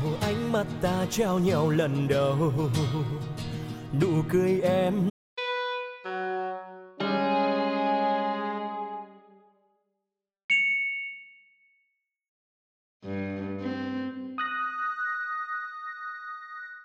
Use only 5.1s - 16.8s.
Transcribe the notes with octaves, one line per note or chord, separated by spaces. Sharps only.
B4
F#3
G3 G#3 C#4 G#4
C#7 F7
G2
C4
D#6 F#6 A#6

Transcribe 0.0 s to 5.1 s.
ánh mắt ta trao nhau lần đầu. Nụ cười em